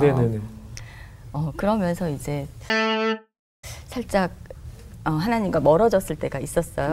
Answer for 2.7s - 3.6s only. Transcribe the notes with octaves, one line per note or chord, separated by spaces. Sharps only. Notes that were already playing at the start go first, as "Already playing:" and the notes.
Already playing: A3